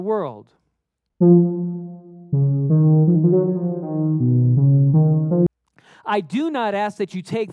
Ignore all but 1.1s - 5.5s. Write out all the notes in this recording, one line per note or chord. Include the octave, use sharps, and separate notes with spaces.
F3
C#3
D#3
F3
D#3
F3
F#3
F#3
F3
D#3
B2
C#3
D#3
F3